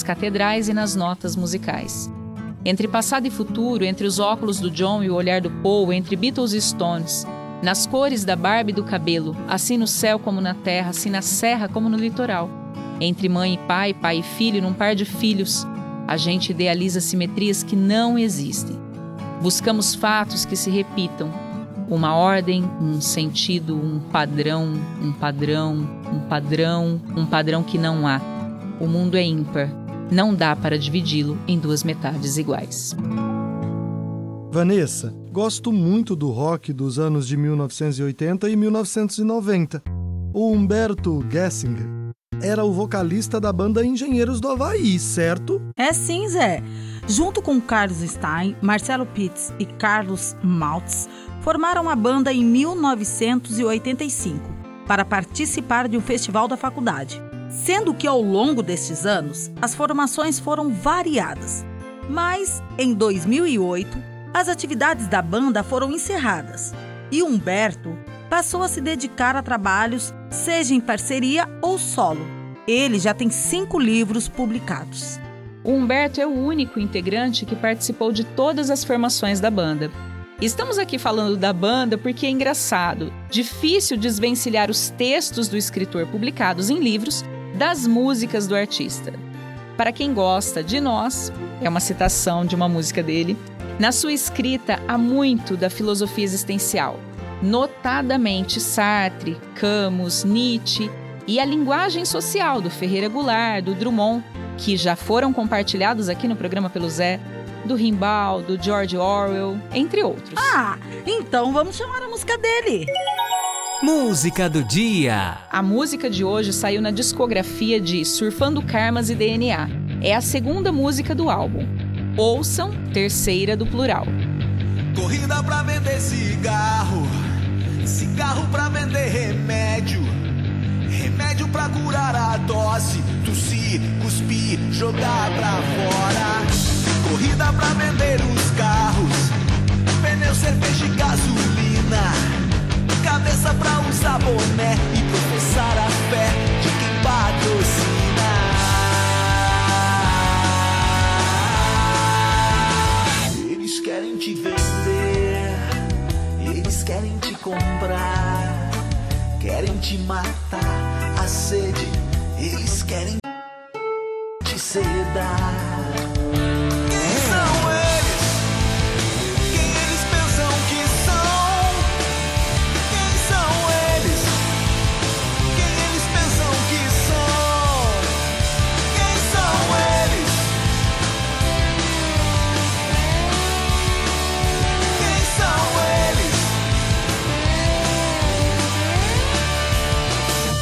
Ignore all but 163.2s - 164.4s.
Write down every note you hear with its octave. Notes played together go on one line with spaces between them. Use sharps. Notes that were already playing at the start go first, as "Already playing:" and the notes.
C#4
A4